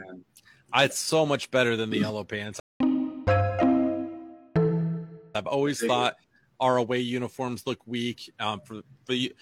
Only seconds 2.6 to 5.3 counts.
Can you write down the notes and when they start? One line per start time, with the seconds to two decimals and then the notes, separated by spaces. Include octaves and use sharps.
2.80 C4 D#4
3.27 G2 C5 F5 E6 G#6 D#7
3.59 C4 E4 D#5 F5
4.56 E3 A4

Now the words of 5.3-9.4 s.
I've always thought our away uniforms look weak. Um, for, for